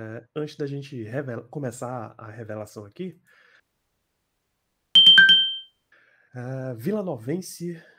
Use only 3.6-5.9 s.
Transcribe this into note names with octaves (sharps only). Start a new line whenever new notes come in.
G7
G7
G6
G7